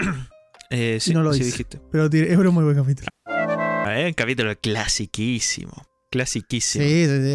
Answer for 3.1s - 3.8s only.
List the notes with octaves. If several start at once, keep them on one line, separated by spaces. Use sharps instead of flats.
A2 E3 A3 D4 F5
E5
D5
C5 E5